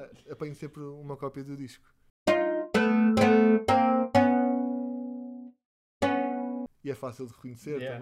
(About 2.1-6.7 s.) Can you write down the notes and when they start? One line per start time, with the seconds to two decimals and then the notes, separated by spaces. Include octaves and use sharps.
2.27 D#4 F4
2.74 A3 B3
3.17 C4
3.21 A3 B3
3.68 A#3 C4
4.15 B3 C#4
6.02 B3 C#4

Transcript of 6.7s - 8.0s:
E é fácil de reconhecer Yeah.